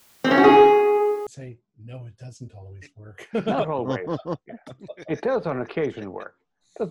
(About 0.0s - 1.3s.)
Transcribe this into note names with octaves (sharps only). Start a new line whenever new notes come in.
C4
C#4
F#4
G#4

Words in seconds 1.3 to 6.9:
say no, it doesn't always work. Not always. Yeah. It does on occasion work. Does